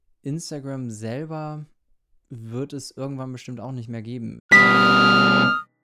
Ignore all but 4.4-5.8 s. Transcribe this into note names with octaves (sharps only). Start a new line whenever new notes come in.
B2 G3 D#6 F6 B6